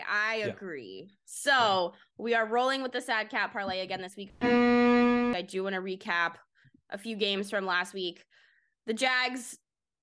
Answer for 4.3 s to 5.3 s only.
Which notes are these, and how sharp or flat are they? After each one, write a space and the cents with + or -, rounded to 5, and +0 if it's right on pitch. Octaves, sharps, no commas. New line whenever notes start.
B3 -35